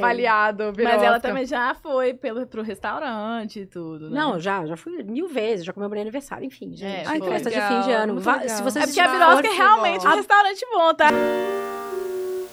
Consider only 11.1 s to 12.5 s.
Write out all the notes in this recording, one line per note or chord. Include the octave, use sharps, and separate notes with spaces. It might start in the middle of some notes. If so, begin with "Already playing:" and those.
Already playing: A#3 D4 F#4
G4
F#4